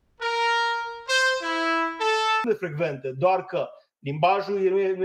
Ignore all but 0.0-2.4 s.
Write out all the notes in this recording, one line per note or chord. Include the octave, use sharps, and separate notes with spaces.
A#4
C5
E4
A4